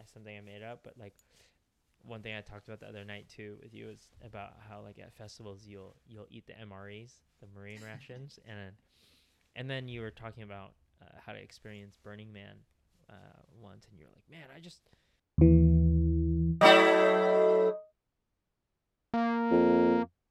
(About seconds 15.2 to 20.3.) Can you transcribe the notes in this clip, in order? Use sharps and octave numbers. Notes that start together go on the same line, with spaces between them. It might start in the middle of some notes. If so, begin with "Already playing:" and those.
D#2 E3
F#3 A3 E4 D#5
A#3
F2